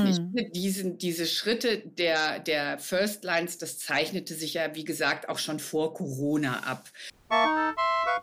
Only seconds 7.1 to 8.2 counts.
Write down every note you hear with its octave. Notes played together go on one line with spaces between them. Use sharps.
A#3 E5 A5 C#6
D#4
A4
E5 C6
B4 F5 C#6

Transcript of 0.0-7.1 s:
Mhm. Ich finde, diesen, diese Schritte der, der First Lines, das zeichnete sich ja, wie gesagt, auch schon vor Corona ab,